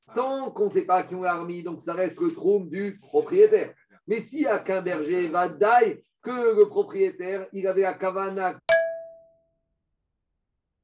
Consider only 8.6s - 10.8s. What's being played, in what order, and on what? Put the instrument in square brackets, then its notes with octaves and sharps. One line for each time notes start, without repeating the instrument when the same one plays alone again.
[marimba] E5 G#6